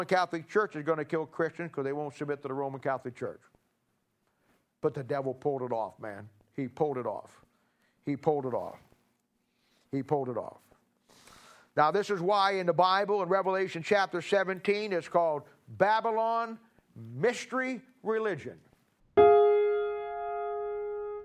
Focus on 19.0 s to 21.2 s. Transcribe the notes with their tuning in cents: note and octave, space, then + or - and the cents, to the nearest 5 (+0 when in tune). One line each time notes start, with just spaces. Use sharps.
G#4 +0 F5 +0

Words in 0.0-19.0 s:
Catholic Church is going to kill Christians because they won't submit to the Roman Catholic Church. But the devil pulled it off, man. He pulled it off. He pulled it off. He pulled it off. Now, this is why in the Bible, in Revelation chapter 17, it's called Babylon Mystery Religion.